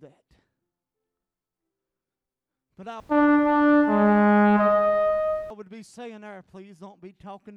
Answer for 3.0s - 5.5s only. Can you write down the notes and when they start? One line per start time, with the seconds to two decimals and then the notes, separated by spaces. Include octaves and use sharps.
3.10 D4
3.44 D4
3.88 G#3
4.59 D#5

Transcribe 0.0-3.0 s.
that. But I